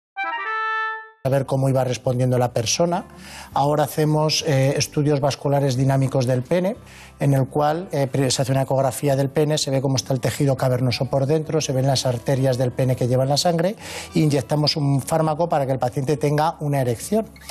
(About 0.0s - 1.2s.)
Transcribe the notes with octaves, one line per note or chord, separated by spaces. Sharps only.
G5
E4
A#5
G4
A4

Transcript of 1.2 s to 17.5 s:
a ver cómo iba respondiendo la persona. Ahora hacemos estudios vasculares dinámicos del pene, en el cual se hace una ecografía del pene, se ve cómo está el tejido cavernoso por dentro, se ven las arterias del pene que llevan la sangre e inyectamos un fármaco para que el paciente tenga una erección.